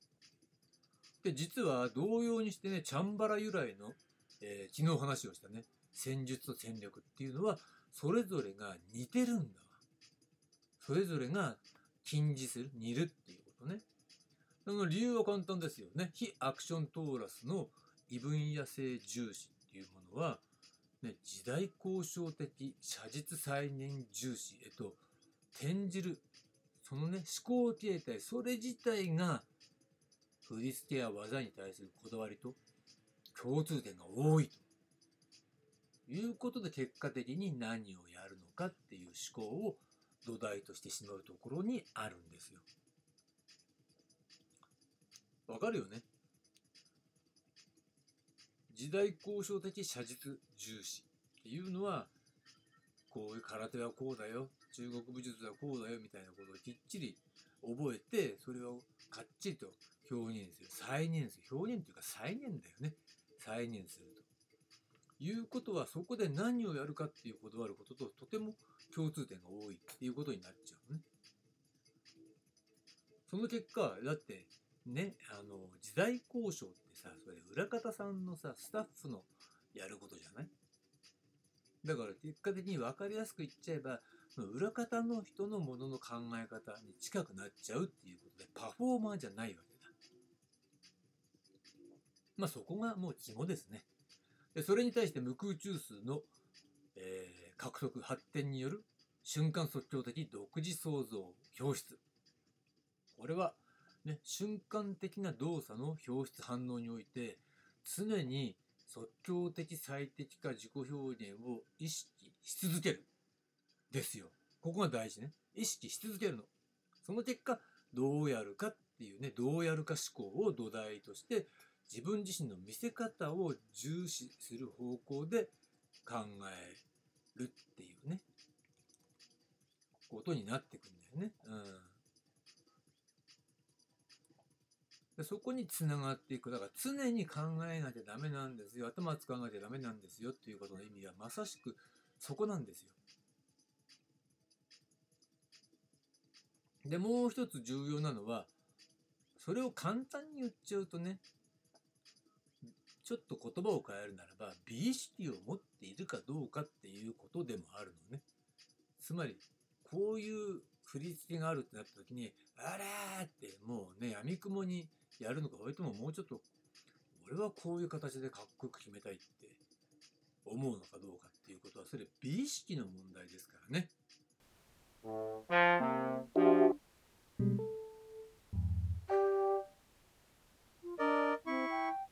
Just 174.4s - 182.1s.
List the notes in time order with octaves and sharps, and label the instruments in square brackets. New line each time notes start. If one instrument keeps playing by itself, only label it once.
[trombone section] A2
F3
[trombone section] C3 [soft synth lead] A#3
[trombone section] F3 [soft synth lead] D4 [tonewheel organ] F#4 G4 E5
[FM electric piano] B2 G3 G#3
A4
E2 G2
[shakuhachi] G4 [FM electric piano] D5 G5
[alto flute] F4
[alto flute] D4 [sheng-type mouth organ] A#4 D5 D#5
[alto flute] C4 [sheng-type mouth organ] E4 C#6
[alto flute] G5